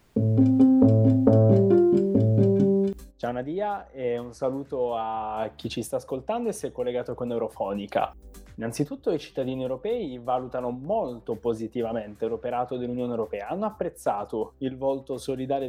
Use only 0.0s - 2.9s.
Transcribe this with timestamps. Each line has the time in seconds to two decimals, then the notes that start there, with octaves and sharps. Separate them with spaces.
0.16 A2
0.37 C4
0.59 C4
0.82 A2
1.04 C4
1.27 A2
1.49 G3
1.70 F4
1.92 G3
2.15 A2
2.38 G3
2.59 G3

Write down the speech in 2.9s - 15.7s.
Ciao Nadia e un saluto a chi ci sta ascoltando e si è collegato con Eurofonica. Innanzitutto i cittadini europei valutano molto positivamente l'operato dell'Unione Europea, hanno apprezzato il volto solidale